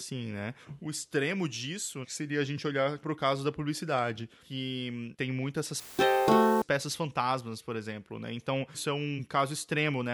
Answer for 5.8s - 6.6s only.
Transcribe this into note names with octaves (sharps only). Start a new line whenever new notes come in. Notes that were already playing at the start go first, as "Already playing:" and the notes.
G4 A4 C5 D#5
A3 F#4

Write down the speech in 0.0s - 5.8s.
assim, né? O extremo disso seria a gente olhar pro caso da publicidade, que tem muitas essas